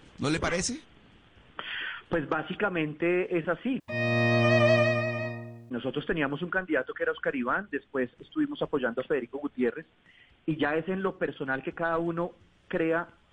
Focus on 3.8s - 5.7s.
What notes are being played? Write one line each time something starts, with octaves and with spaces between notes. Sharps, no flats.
A#2 D#5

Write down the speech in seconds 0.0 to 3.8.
¿No le parece? Pues básicamente es así.